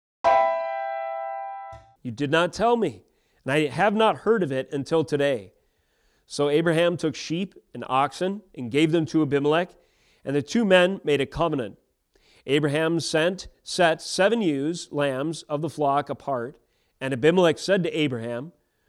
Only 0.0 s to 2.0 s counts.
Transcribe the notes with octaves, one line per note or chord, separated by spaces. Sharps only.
E5 G5 B5